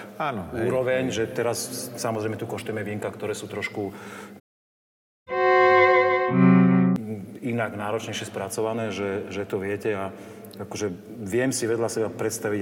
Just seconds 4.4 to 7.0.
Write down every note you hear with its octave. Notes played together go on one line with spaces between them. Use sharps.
F#4 C5
C3 F#3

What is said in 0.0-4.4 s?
Áno, úroveň, hej. že teraz samozrejme tu koštujeme vínka, ktoré sú trošku